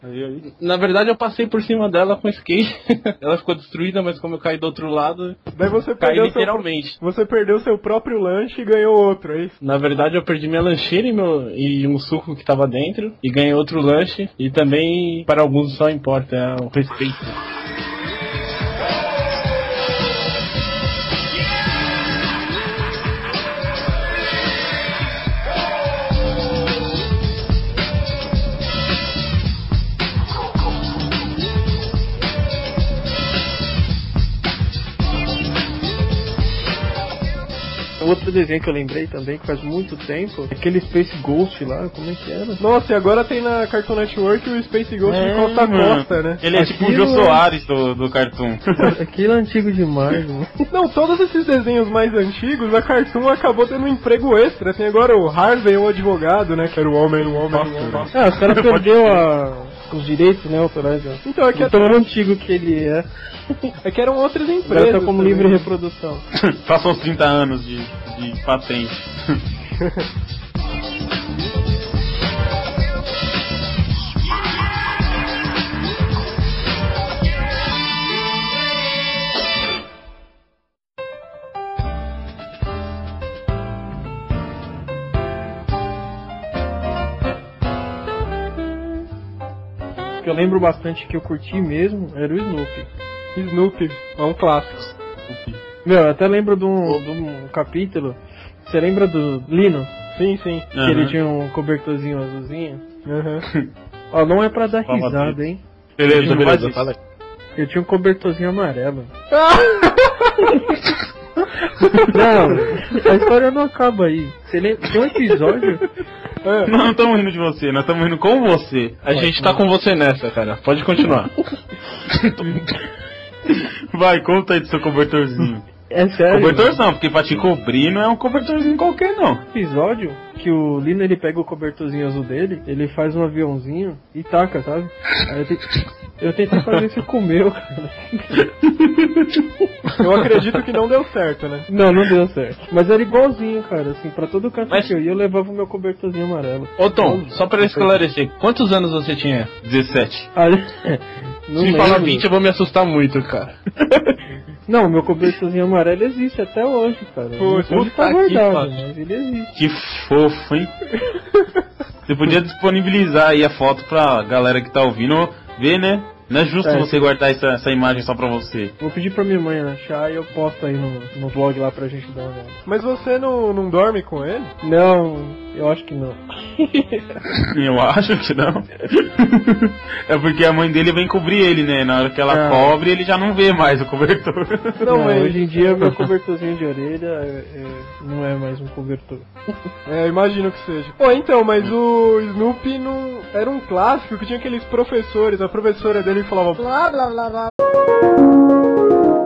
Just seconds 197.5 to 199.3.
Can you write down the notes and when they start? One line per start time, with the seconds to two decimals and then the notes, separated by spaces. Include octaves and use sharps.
197.59 C#5
197.74 C#5
197.88 A#4
198.02 F4
198.18 C#4
198.32 C#4
198.49 C#5
198.63 A#4
198.77 G#4
198.90 F4
199.04 D#4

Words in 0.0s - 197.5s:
Aí, aí. Na verdade, eu passei por cima dela com skate. Ela ficou destruída, mas como eu caí do outro lado, Daí você caí perdeu, seu, literalmente. você perdeu seu próprio lanche e ganhou outro, é isso? Na verdade, eu perdi minha lancheira e, meu, e um suco que tava dentro. E ganhei outro lanche. E também, para alguns, só importa o respeito. Outro desenho que eu lembrei também, que faz muito tempo, aquele Space Ghost lá, como é que era? Nossa, e agora tem na Cartoon Network o Space Ghost de É, costa a mano. costa, né? Ele é tipo o Aquilo Jô Soares do, do Cartoon. Aquilo é antigo demais, mano. Não, todos esses desenhos mais antigos, a Cartoon acabou tendo um emprego extra. Tem agora o Harvey, o advogado, né? Que era o homem, o homem, o homem. Ah, os caras perdeu a, os direitos, né, autorais. ó. Então, é que, De tão antigo que ele é. é que eram outras empresas. tá como também. livre reprodução. Passam uns 30 anos de, de patente. eu lembro bastante que eu curti mesmo era o Snoopy. Snoopy, é um clássico. Meu, eu até lembro de um, de um capítulo. Você lembra do Lino? Sim, sim. Que ele tinha um cobertorzinho azulzinho. Aham. Ó, não é pra dar Fala risada, hein? Beleza, beleza, fala aí. Eu tinha um cobertorzinho amarelo. Não, a história não acaba aí. Você lembra? Tem um episódio. É. Nós não estamos rindo de você, nós estamos rindo com você. A gente tá com você nessa, cara. Pode continuar. Vai, conta aí do seu cobertorzinho. É sério. Cobertor não, porque pra te cobrir não é um cobertorzinho qualquer não. episódio que o Lino ele pega o cobertorzinho azul dele, ele faz um aviãozinho e taca, sabe? Aí eu, te... eu tentei fazer isso com o meu, cara. Eu acredito que não deu certo, né? Não, não deu certo. Mas era igualzinho, cara, assim, pra todo canto Mas- que eu ia, eu levava o meu cobertorzinho amarelo. Ô Tom, só pra esclarecer, quantos anos você tinha? 17. Ah, não Se me falar 20 eu vou me assustar muito, cara. Não, meu cobertorzinho amarelo existe até hoje, cara. Pô, puta tá que guardado, mas ele existe. Que fofo, hein? Você podia disponibilizar aí a foto pra galera que tá ouvindo ver, né? Não é justo É. você guardar essa, essa imagem só pra você. Vou pedir pra minha mãe achar e eu posto aí no, no blog lá pra gente dar uma olhada. Mas você não, não dorme com ele? Não, eu acho que não. Eu acho que não. É porque a mãe dele vem cobrir ele, né? Na hora que ela Ah. cobre, ele já não vê mais o cobertor. Não, Não, mas- hoje em dia meu cobertorzinho de orelha é- é- não é mais um cobertor. É, imagino que seja. Pô, então, mas o Snoopy não. Era um clássico que tinha aqueles professores, a professora dele falava blá blá blá blá